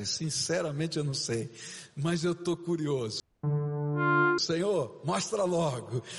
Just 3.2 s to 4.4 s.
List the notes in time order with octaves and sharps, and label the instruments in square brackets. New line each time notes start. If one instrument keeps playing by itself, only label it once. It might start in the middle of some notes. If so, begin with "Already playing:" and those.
[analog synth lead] D3
[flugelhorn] F4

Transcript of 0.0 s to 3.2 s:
Sinceramente, eu não sei. Mas eu estou curioso.